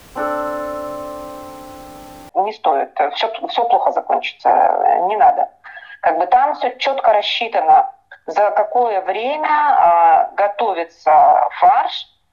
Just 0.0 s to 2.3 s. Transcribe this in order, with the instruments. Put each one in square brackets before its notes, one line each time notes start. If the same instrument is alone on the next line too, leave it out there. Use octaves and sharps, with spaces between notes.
[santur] C4 D4 A4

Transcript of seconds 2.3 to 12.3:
Не стоит. Все, все плохо закончится. Не надо. Как бы там все четко рассчитано, за какое время а, готовится фарш,